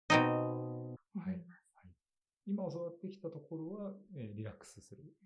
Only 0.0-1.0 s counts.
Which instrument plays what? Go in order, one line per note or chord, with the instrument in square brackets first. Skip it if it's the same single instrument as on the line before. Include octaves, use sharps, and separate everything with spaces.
[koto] B2 C4 D#4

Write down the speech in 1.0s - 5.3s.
思います。はい今教わってきたところは、えー、リラックスする